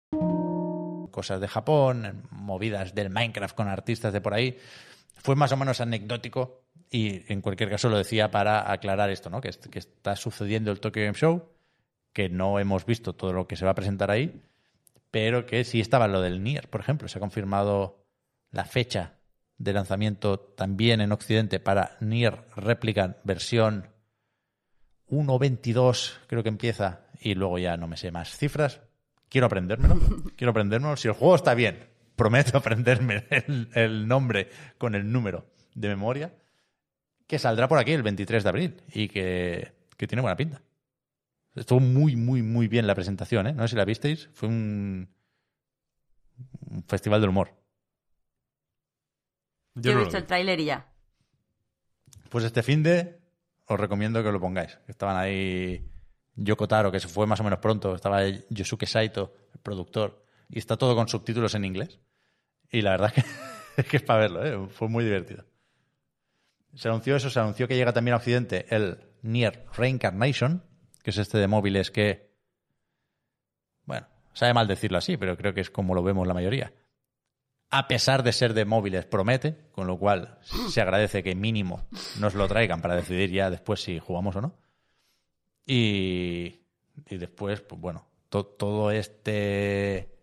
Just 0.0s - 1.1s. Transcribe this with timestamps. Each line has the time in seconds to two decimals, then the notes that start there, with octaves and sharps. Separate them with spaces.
0.13 D#4
0.21 F3
0.30 D4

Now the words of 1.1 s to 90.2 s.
cosas de Japón, en movidas del Minecraft con artistas de por ahí. Fue más o menos anecdótico y en cualquier caso lo decía para aclarar esto, ¿no? Que, que está sucediendo el Tokyo Game Show, que no hemos visto todo lo que se va a presentar ahí, pero que sí estaba lo del Nier, por ejemplo. Se ha confirmado la fecha de lanzamiento también en Occidente para Nier Replicant versión 1.22, creo que empieza, y luego ya no me sé más cifras. Quiero aprendérmelo, quiero aprendérmelo. Si el juego está bien, prometo aprenderme el, el nombre con el número de memoria, que saldrá por aquí el 23 de abril y que, que tiene buena pinta. Estuvo muy, muy, muy bien la presentación, ¿eh? No sé si la visteis. Fue un, un festival del humor. Yo, he visto vi. el tráiler y ya. Pues este fin de os recomiendo que lo pongáis. Estaban ahí Yoko Taro, que se fue más o menos pronto. Estaba Yosuke Saito, el productor. Y está todo con subtítulos en inglés. Y la verdad es que, es que es para verlo, ¿eh? Fue muy divertido. Se anunció eso, se anunció que llega también a Occidente el Nier Reincarnation, que es este de móviles que, bueno, sabe mal decirlo así, pero creo que es como lo vemos la mayoría. A pesar de ser de móviles, promete, con lo cual se agradece que mínimo nos lo traigan para decidir ya después si jugamos o no. Y, y después, pues bueno, to- todo este